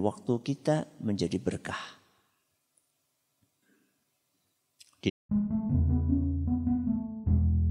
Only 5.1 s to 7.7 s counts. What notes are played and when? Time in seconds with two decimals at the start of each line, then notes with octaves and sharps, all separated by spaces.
5.31 G#3
5.50 A3
5.69 E2 C#3 B3
5.89 B3
6.09 C#4
6.47 B3
6.67 B3
6.87 A3
7.26 E2 B2 G#3